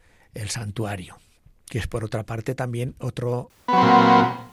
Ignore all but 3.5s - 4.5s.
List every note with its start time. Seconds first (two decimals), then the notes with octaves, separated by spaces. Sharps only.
3.68 B3
3.73 F#3
3.78 C4
3.82 A#2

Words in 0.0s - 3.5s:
el santuario que es por otra parte también otro